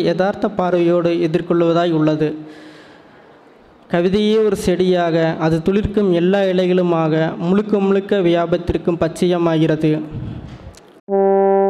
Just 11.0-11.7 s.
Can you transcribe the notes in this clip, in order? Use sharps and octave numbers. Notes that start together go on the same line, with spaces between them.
G3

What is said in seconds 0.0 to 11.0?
யதார்த்த பார்வையோடு எதிர்கொள்வதாய் உள்ளது. கவிதையே ஒரு செடியாக அது துளிர்க்கும் எல்லா இலைகளுமாக முழுக்க முழுக்க வியாபத்திற்கும் பச்சையமாகிறது.